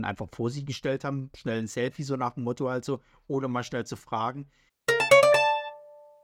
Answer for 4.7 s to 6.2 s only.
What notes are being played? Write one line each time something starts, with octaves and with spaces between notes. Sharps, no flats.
A#4
A5
C#5
D5
A5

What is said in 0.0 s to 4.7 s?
einfach vor sie gestellt haben, schnell ein Selfie, so nach dem Motto halt so, ohne mal schnell zu fragen.